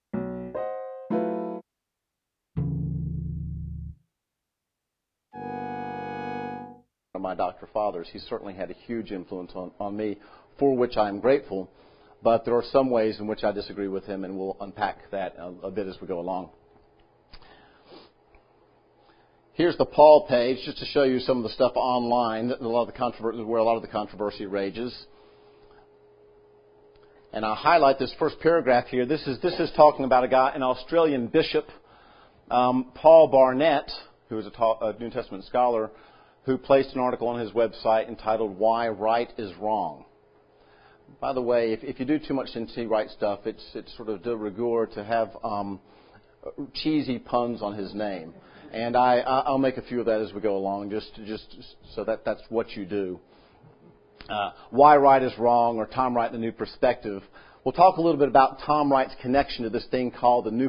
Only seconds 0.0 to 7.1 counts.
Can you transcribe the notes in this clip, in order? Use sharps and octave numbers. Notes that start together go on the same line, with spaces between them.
B1
C5 D#5 F#5
F#3 A3 E4 F4 B4
D1 C#3 E3
G1 A#3 B3 A#4 F#5 G#5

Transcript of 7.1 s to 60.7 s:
of my doctor fathers. He certainly had a huge influence on, on me, for which I am grateful. But there are some ways in which I disagree with him, and we'll unpack that a, a bit as we go along. Here's the Paul page, just to show you some of the stuff online, a lot of the controversy, where a lot of the controversy rages. And I'll highlight this first paragraph here. This is, this is talking about a guy, an Australian bishop, um, Paul Barnett, who is a, ta- a New Testament scholar, who placed an article on his website entitled Why Right is Wrong. By the way, if, if you do too much NT Wright stuff, it's, it's sort of de rigueur to have um, cheesy puns on his name. And I, I'll make a few of that as we go along, just, just so that that's what you do. Uh, why right is wrong, or Tom Wright, the new perspective. We'll talk a little bit about Tom Wright's connection to this thing called the new